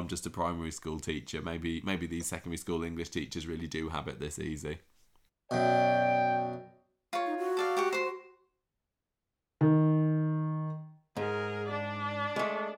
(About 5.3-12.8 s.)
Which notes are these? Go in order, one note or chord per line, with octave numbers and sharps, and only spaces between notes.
F#2 B2 D5 G5
F4 C#5
D#4
F#4
A4 D5 F5
G4 F#5 C#6
C5 C6
D#3
G#2 G#4 A#4
D4 D5
G#3 A3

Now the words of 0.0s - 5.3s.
I'm just a primary school teacher. Maybe, maybe these secondary school English teachers really do have it this easy.